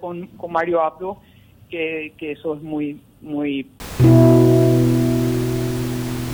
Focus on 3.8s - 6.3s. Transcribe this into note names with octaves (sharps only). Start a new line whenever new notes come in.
B2 E4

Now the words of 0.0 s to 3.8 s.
con, con Mario Abdo, que, que eso es muy, muy